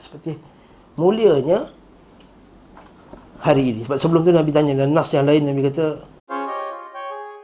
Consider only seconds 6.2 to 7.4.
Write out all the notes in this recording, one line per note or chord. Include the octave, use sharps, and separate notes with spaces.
C#4 F4 G#4 C5 C#5 F5
G4 C#5 D#5
F4
C#5 G5
G#4 G#5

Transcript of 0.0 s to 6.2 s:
Seperti mulianya hari ini. Sebab sebelum tu Nabi tanya dan nas yang lain Nabi kata